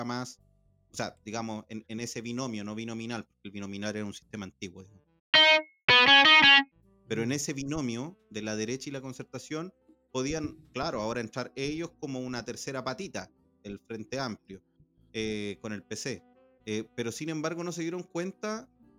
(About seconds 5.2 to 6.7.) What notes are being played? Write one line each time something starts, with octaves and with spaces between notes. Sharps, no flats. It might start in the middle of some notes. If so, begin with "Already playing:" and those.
D#4
B3
C#4
D#4
C#4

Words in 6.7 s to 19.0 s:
pero en ese binomio de la derecha y la concertación podían, claro, ahora entrar ellos como una tercera patita, el Frente Amplio, eh, con el PC. Eh, pero sin embargo no se dieron cuenta